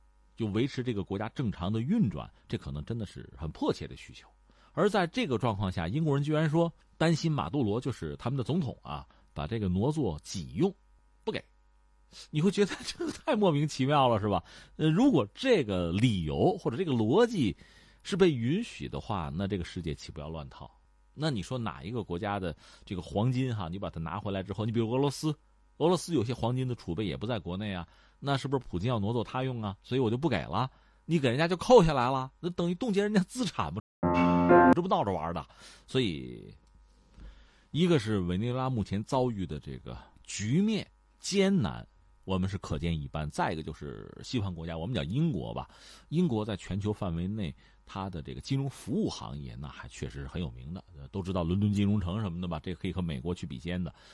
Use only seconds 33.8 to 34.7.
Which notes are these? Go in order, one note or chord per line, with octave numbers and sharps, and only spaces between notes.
F2
F3 C4 F4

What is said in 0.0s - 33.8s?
就维持这个国家正常的运转，这可能真的是很迫切的需求。而在这个状况下，英国人居然说担心马杜罗就是他们的总统啊，把这个挪作己用，不给。你会觉得 这个太莫名其妙了，是吧？呃，如果这个理由或者这个逻辑是被允许的话，那这个世界岂不要乱套？那你说哪一个国家的这个黄金哈，你把它拿回来之后，你比如俄罗斯，俄罗斯有些黄金的储备也不在国内啊，那是不是普京要挪作他用啊？所以我就不给了，你给人家就扣下来了，那等于冻结人家资产吗？